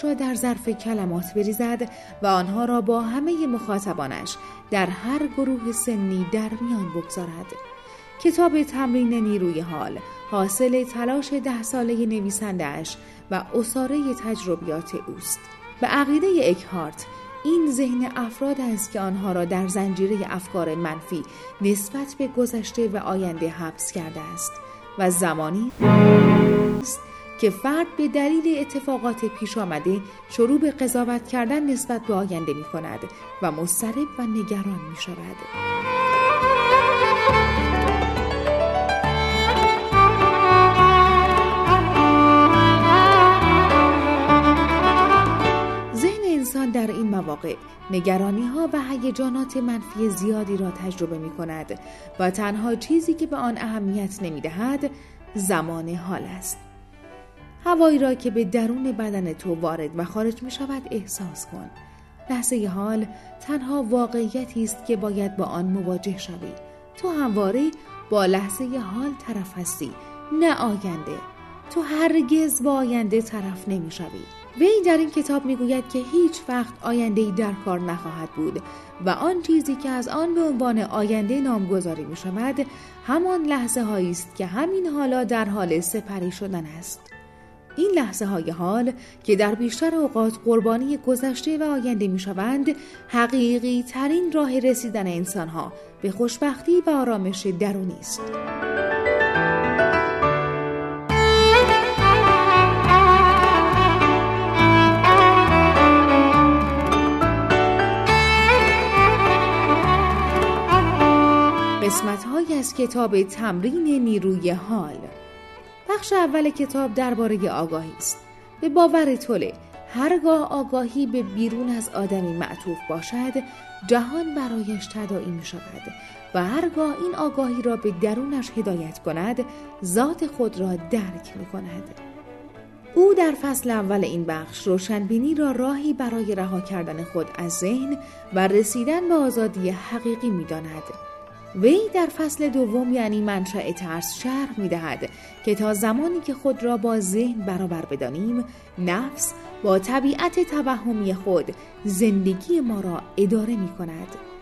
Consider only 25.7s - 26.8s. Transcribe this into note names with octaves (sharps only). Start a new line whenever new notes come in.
B2 D3 F3 G#3